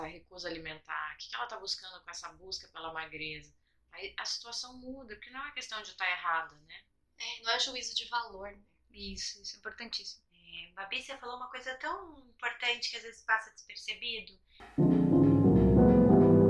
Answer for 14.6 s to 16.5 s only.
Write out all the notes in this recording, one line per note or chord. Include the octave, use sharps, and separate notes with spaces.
D3 F3 G#3 C4
G#2 E3 G#3 C#4 F4
C2 A#2 F#3 A#3
A2 F3 G#3 B3
G#2 E3 G3 B3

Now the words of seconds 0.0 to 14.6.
recusa alimentar? O que, que ela está buscando com essa busca pela magreza? Aí a situação muda, porque não é questão de estar tá errada, né? É, não é juízo de valor, né? Isso, isso é importantíssimo. É, Babi, você falou uma coisa tão importante que às vezes passa despercebido,